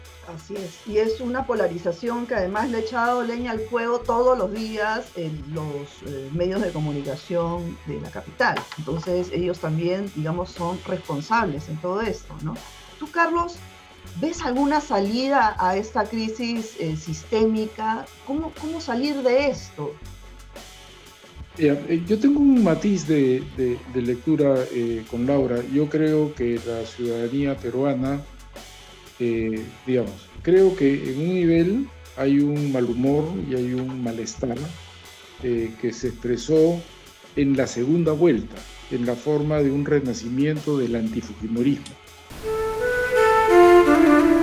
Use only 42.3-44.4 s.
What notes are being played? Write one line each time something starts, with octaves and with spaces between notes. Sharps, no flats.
A4
B4
A4
F4
D4
E4
D4
E4